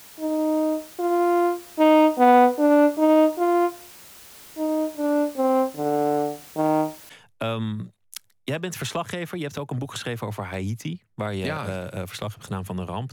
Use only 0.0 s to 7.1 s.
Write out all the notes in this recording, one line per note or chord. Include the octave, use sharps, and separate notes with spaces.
D#4
F4
D#4
B3
D4
D#4
F4
D#4
D4
C4
D3
D#3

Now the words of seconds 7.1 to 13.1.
Ehm, jij bent verslaggever. Je hebt ook een boek geschreven over Haiti. Waar je Ja. eh, verslag hebt gedaan van de ramp.